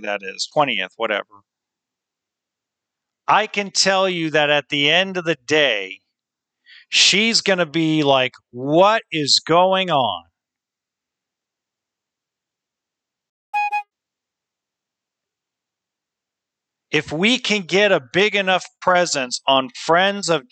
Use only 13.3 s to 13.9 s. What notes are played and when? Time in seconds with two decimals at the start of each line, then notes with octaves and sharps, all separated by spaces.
13.54 G#5
13.71 G#5